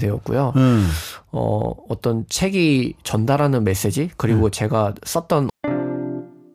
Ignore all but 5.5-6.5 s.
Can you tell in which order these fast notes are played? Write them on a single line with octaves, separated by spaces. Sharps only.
D4 C3 F3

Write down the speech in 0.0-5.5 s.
되었고요. 음. 어, 어떤 책이 전달하는 메시지 그리고 음. 제가 썼던